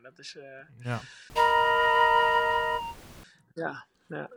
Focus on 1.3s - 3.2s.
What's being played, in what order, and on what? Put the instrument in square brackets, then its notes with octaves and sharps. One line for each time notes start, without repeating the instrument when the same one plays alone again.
[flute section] A#4 D#5 B5 [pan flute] A#5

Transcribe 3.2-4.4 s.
ja. ja.